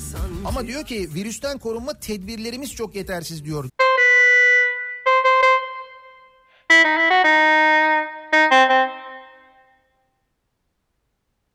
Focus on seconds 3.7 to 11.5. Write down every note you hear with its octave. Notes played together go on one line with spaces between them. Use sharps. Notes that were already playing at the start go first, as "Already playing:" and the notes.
C5
B4
C5
C5
C5
E4
D#4
E4
F#4
D#4
D#4
C4
C4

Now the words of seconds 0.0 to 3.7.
Ama diyor ki virüsten korunma tedbirlerimiz çok yetersiz diyor.